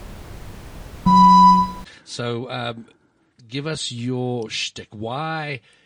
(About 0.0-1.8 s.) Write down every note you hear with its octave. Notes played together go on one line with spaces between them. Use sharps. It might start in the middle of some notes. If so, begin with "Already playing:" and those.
F#3 B5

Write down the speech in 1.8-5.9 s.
So, um, give us your shtick. Why,